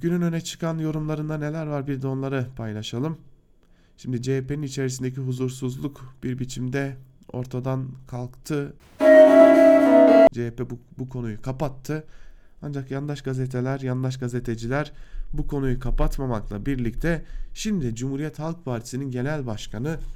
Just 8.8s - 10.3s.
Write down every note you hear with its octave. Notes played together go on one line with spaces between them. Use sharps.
C#4 E4 D#5
D#4 F#4
C#4 E4 E5
C#4 E4
E4 E5
D#4
C#4
E5
B3 D#4
A#3 C#4 E5